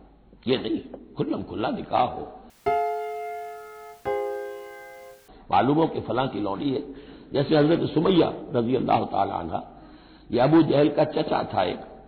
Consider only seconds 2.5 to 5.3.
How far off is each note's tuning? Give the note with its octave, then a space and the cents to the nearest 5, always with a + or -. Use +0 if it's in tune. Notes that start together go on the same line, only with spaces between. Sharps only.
A4 -45 F5 +0
F4 -5 G#4 -25 C5 +0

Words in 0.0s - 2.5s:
ये नहीं, खुल्लम खुल्ला निकाह हो।